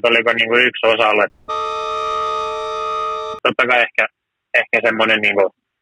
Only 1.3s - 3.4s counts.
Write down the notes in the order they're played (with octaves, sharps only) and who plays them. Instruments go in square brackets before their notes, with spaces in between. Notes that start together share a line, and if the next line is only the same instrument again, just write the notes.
[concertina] A4 D#5 D6 D#6